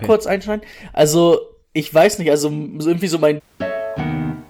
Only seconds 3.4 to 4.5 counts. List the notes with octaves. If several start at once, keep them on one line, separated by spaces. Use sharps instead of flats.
A4 C#5 D#5 E5
D#2 C3 D#3 B3 F#5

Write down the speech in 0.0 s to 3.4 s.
okay. kurz einschneiden? Also, ich weiß nicht, also so irgendwie so mein